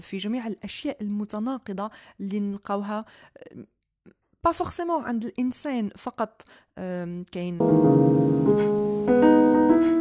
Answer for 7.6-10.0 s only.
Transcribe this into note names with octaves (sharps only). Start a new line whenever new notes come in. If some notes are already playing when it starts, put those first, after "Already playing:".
Already playing: E3 G#3 A#3
D#3
C#3
G#3
B3
D#4
D#4
E4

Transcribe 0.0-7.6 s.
في جميع الأشياء المتناقضة اللي نلقاوها با فورسيمون عند الإنسان فقط. كاين